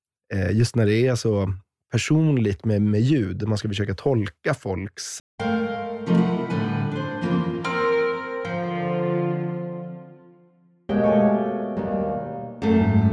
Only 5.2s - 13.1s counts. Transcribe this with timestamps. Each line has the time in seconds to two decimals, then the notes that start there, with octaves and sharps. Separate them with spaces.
5.39 G#3 A3 A#4 F5 G5
6.06 C3 F3 G3 A3 D#4 A#4
6.17 E4 A#4 F#5
6.50 A2 D3 G3 B4 G#5
6.91 D4 C5
7.21 F2 C#3 E3 A#3 F4
7.64 C4 A#4 F6
8.45 D3 F3 F4
10.89 B2 G#3 A#3 G4 C#5 G5
11.04 A3 C#5 G#5 A5
11.77 D#2 G3 A#3
12.62 F#2 A3
12.81 G#2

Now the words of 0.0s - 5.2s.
eh, just när det är så personligt med, med ljud, man ska försöka tolka folks...